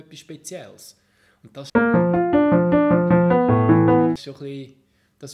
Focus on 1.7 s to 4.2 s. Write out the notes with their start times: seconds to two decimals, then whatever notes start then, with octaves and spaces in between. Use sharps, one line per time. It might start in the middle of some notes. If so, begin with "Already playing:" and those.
1.75 A#3
1.94 F3
2.13 F4
2.33 D4
2.52 F3
2.72 D4
2.90 F3
3.10 F3
3.30 B3
3.48 A2
3.69 E3
3.88 B3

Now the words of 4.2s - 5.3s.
ist, schon ein bisschen, das